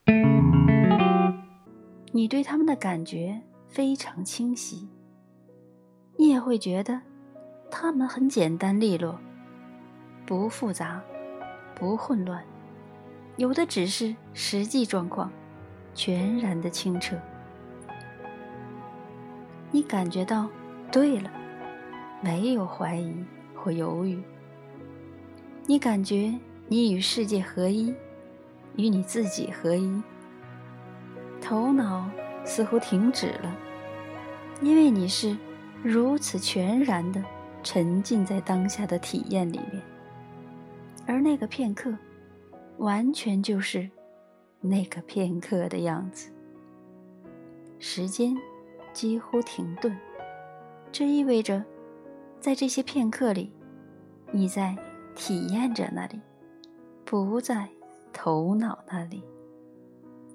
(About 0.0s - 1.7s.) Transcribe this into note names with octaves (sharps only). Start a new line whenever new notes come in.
A3
C#3
E2
C#3
A3
F#3
G#4
F#3 F4 G4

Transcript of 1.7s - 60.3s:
你对他们的感觉非常清晰。你也会觉得，他们很简单利落，不复杂，不混乱，有的只是实际状况，全然的清澈。你感觉到，对了，没有怀疑或犹豫。你感觉你与世界合一，与你自己合一。头脑似乎停止了，因为你是如此全然的沉浸在当下的体验里面，而那个片刻，完全就是那个片刻的样子。时间几乎停顿，这意味着，在这些片刻里，你在体验着那里，不在头脑那里。